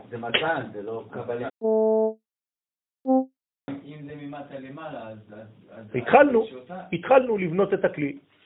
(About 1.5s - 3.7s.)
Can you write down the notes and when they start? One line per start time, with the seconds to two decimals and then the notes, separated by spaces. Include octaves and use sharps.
1.63 A3
3.07 C4